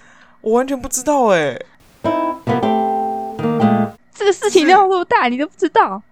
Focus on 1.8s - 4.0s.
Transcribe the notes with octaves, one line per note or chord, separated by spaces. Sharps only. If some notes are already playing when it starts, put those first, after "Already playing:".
C4 D#4 E4
C3 F3 A#3 B3
A3 C4 G4
D#3 A#3
A#2 E3 G#3 A3 G5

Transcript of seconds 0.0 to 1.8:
我完全不知道哎、欸，